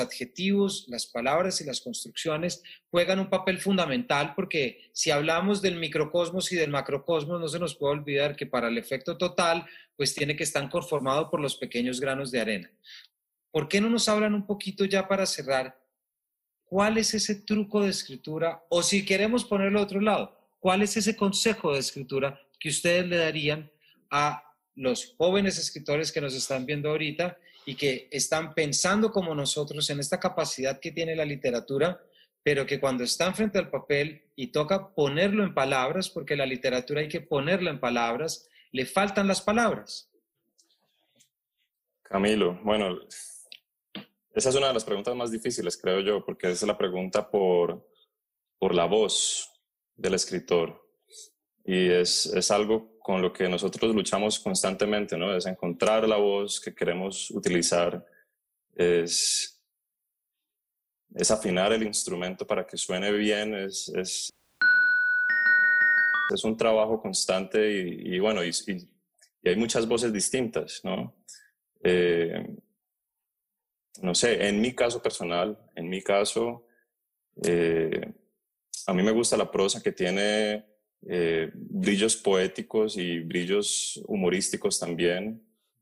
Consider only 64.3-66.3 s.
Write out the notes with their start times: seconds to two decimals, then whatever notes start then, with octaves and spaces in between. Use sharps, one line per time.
64.61 F#6
65.30 A#6
65.46 F#6
65.64 A#6
65.81 A#6
65.98 G6
66.14 D6